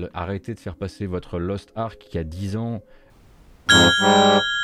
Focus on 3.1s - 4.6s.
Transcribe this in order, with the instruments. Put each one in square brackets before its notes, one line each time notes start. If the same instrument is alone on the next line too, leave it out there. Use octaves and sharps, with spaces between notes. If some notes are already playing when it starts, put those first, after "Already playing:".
[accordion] F2 G#2 [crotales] F6 G#6 G7
[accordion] G#2 G3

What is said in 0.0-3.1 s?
arrêtez de faire passer votre Lost Ark qui a 10 ans